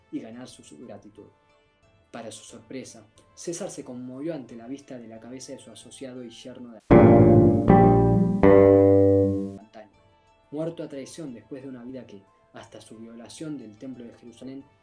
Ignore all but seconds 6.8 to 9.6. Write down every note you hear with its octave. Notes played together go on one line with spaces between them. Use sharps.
A1 G2 A#2 C#3
A#1 G3
G2